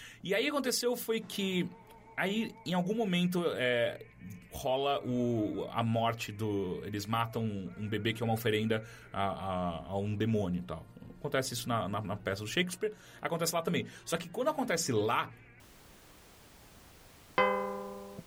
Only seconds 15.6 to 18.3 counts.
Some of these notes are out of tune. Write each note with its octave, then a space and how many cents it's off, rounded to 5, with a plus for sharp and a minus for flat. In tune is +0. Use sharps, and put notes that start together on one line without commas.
G3 +20 G#4 +0 C5 -40